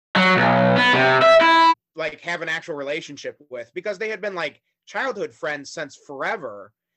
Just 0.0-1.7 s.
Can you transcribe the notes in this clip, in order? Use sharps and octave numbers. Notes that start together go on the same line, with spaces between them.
F#3
B1
B3
C3
E5
E4